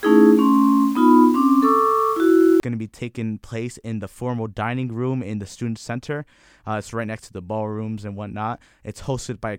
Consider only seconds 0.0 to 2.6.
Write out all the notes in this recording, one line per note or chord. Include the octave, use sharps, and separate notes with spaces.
A3 C#4 D#4 E4 G#4
A3 C#4 C6
B3 D#4 F4 B5
C4 C#4 D6
A4 C#6 D6 E6
E4 F#4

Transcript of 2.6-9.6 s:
going to be taking place in the formal dining room in the student center. Uh, it's right next to the ballrooms and whatnot. It's hosted by a